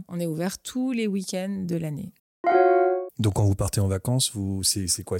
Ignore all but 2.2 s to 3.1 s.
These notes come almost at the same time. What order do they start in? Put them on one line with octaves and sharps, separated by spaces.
F4 F5 F#5 F#4 C#5